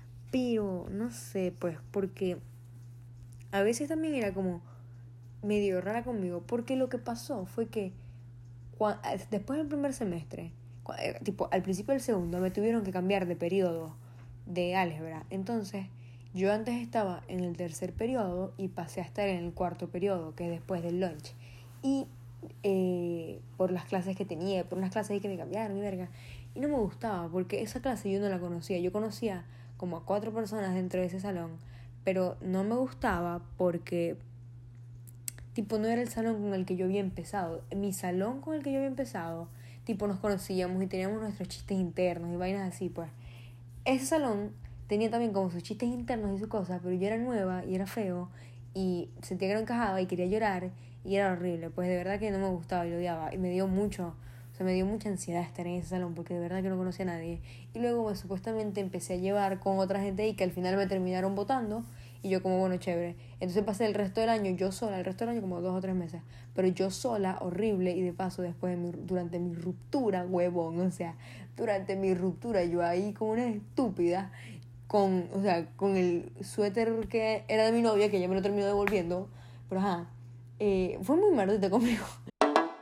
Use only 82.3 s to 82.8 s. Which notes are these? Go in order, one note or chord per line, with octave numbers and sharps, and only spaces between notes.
D3
E3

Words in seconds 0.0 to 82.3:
pero no sé, pues, porque a veces también era como medio rara conmigo, porque lo que pasó fue que después del primer semestre, tipo, al principio del segundo me tuvieron que cambiar de periodo de álgebra. Entonces, yo antes estaba en el tercer periodo y pasé a estar en el cuarto periodo, que es después del lunch. Y eh, por las clases que tenía, por unas clases que me cambiaron y verga. Y no me gustaba, porque esa clase yo no la conocía. Yo conocía como a cuatro personas dentro de ese salón, pero no me gustaba porque, tipo, no era el salón con el que yo había empezado. Mi salón con el que yo había empezado tipo nos conocíamos y teníamos nuestros chistes internos y vainas así, pues. Ese salón tenía también como sus chistes internos y sus cosas, pero yo era nueva y era feo y sentía que no encajaba y quería llorar y era horrible, pues de verdad que no me gustaba y lo odiaba y me dio mucho, o sea, me dio mucha ansiedad estar en ese salón porque de verdad que no conocía a nadie. Y luego pues, supuestamente empecé a llevar con otra gente y que al final me terminaron votando y yo como, bueno, chévere. Entonces pasé el resto del año yo sola, el resto del año como dos o tres meses, pero yo sola, horrible, y de paso después de mi, durante mi ruptura, huevón, o sea, durante mi ruptura yo ahí como una estúpida, con, o sea, con el suéter que era de mi novia, que ya me lo terminó devolviendo, pero ajá, eh, fue muy maldita conmigo.